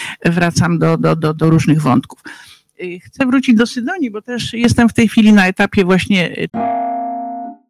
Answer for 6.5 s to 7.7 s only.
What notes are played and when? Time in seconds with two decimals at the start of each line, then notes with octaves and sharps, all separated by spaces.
6.54 A#3 C4 D4 G4 E5 G#5